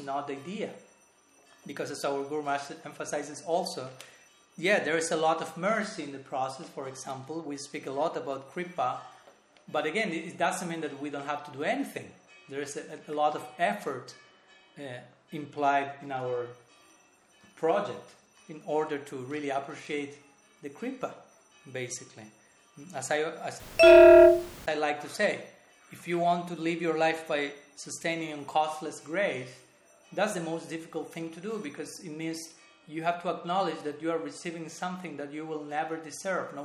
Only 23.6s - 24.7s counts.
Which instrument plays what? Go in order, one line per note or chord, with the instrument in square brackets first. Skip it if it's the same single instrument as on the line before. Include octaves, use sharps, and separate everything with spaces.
[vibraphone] E5
F4
D#5